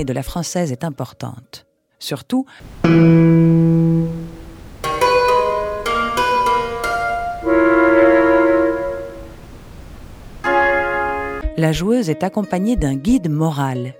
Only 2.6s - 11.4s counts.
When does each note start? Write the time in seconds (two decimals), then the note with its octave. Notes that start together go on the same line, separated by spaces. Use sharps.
2.84 E3
4.84 D#3
5.01 B4
5.28 G#3
5.86 A#3
6.17 B4
6.46 A#3
6.84 F5
7.42 E4 F4 A#4 C#5
10.44 C#4 F4 G#4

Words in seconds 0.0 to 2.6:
de la Française est importante. Surtout,